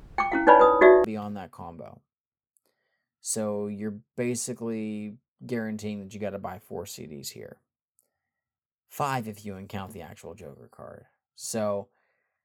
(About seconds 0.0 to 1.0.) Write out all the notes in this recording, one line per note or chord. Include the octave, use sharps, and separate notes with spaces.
G5 D6
C#4 E4 F5
D#4 B4 C#5 D5 G#5 B5
B4 D#6
D#4 F#4 G4 D5 E5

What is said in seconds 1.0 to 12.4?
be on that combo. So you're basically guaranteeing that you got to buy four CDs here. Five if you count the actual Joker card. So